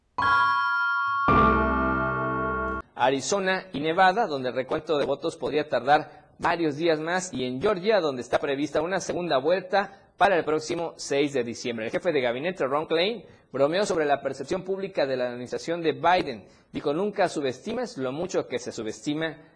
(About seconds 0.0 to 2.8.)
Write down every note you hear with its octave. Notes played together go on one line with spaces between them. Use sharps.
B5 C#6 F6 G#6
C2 A3 D6